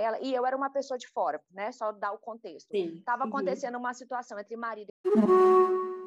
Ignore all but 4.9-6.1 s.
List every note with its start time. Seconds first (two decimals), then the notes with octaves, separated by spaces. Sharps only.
5.05 F#4
5.10 G#4
5.16 A3
5.21 G#3
5.27 F#4